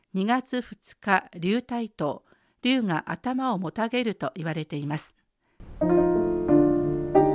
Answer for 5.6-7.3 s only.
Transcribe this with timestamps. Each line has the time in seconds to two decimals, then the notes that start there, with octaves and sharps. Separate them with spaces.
5.81 F3 D#4
5.89 F4
5.97 D#4
6.15 A3
6.48 D3 D4 F4
6.81 D3
7.15 D3 D#4 G4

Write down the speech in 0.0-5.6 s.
2月2日流体頭、竜が頭をもたげると言われています。